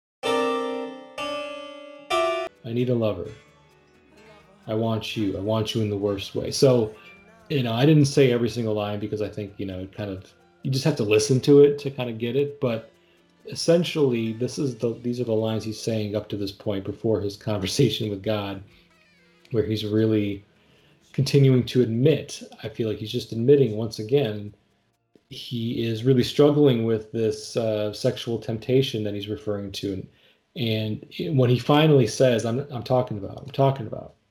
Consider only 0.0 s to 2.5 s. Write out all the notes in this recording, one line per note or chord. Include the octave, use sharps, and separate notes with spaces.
C4 D4 A4 A#4 D5
C#4 D4
F4 F#4 E5 D6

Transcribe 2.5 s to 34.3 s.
I need a lover. I want you. I want you in the worst way. So, you know, I didn't say every single line because I think, you know, kind of you just have to listen to it to kind of get it, but essentially this is the these are the lines he's saying up to this point before his conversation with God where he's really continuing to admit, I feel like he's just admitting once again he is really struggling with this uh, sexual temptation that he's referring to and and when he finally says I'm I'm talking about I'm talking about